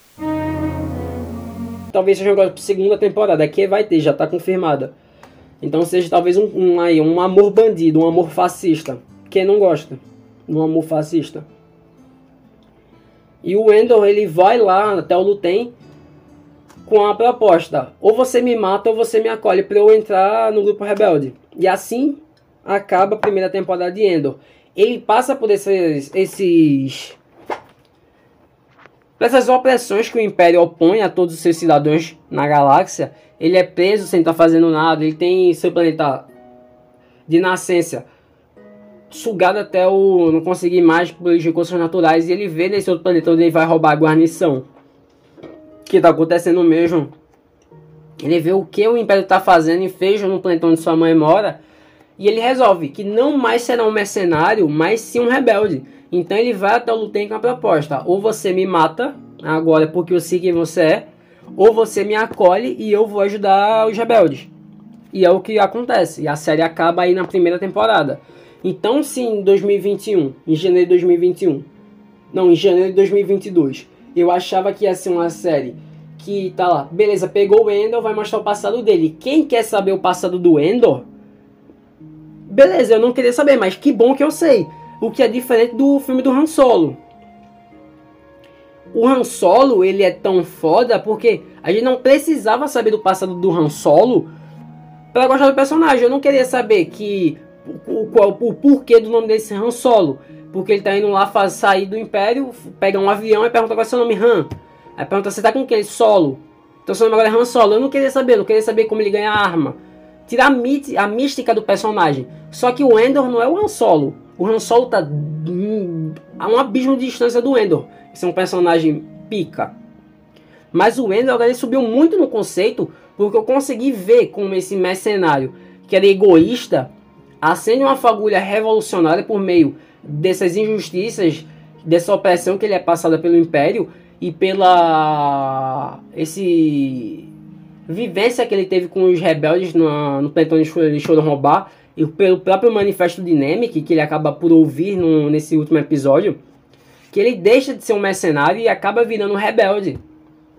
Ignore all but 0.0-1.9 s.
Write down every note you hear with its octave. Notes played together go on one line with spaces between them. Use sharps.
F2 C#3 D#4
B3
A#3
F#2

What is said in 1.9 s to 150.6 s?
talvez seja agora segunda temporada. Aqui vai ter, já está confirmada. Então seja talvez um, um, aí, um amor bandido, um amor fascista. Quem não gosta? Um amor fascista. E o Endor ele vai lá até o Lutem com a proposta: ou você me mata ou você me acolhe para eu entrar no grupo rebelde. E assim acaba a primeira temporada de Endor. Ele passa por esses, esses essas opressões que o Império opõe a todos os seus cidadãos na galáxia. Ele é preso sem estar fazendo nada. Ele tem seu planeta de nascença sugado até o não conseguir mais pelos recursos naturais. E ele vê nesse outro planeta onde ele vai roubar a guarnição que está acontecendo mesmo. Ele vê o que o Império está fazendo e fez no planeta onde sua mãe mora. E ele resolve que não mais será um mercenário, mas sim um rebelde. Então ele vai até o Luten com a proposta: ou você me mata, agora porque eu sei quem você é, ou você me acolhe e eu vou ajudar os rebeldes. E é o que acontece. E a série acaba aí na primeira temporada. Então, se em 2021, em janeiro de 2021, não, em janeiro de 2022, eu achava que ia ser uma série que tá lá, beleza, pegou o Endor, vai mostrar o passado dele. Quem quer saber o passado do Endor? Beleza, eu não queria saber, mas que bom que eu sei. O que é diferente do filme do Han Solo. O Han Solo, ele é tão foda porque a gente não precisava saber do passado do Han Solo para gostar do personagem. Eu não queria saber que o, o, o porquê do nome desse Han Solo. Porque ele tá indo lá faz, sair do Império, pega um avião e pergunta qual é seu nome, Han. Aí pergunta, você tá com quem? Solo. Então seu nome agora é Han Solo. Eu não queria saber, não queria saber como ele ganha arma. Tirar a, a mística do personagem. Só que o Endor não é o Han Solo. O Han Solo tá a um abismo de distância do Endor. Esse é um personagem pica. Mas o Endor ele subiu muito no conceito porque eu consegui ver como esse mercenário, que era egoísta, acende uma fagulha revolucionária por meio dessas injustiças, dessa opressão que ele é passada pelo Império e pela esse vivência que ele teve com os rebeldes no, no plantão de roubar e pelo próprio manifesto de Nemec que ele acaba por ouvir no, nesse último episódio, que ele deixa de ser um mercenário e acaba virando um rebelde.